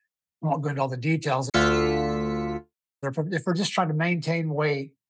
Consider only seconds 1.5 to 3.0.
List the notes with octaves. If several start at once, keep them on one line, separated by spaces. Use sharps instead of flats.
D2 D3 F4 E6 B6 C#7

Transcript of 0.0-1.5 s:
I won't go into all the details.